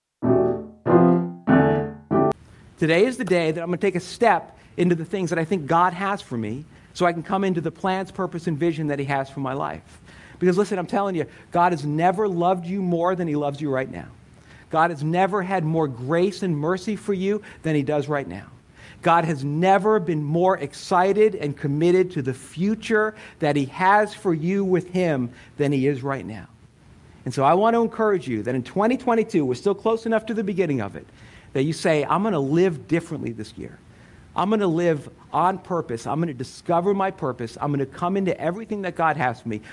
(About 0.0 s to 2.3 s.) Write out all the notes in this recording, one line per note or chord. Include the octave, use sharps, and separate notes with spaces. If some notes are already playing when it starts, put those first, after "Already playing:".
E2 B2 A3 D4 G4
C3 F3 B3 F4
E2 D3 A3
D3 A3 E4 G4